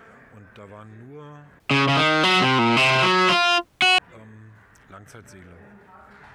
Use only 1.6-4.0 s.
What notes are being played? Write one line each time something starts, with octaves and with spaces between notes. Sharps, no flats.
C#3
C#3
D#3
F#3
C3
A#2
C3
F#3
F4
F#4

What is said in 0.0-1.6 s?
Und da waren nur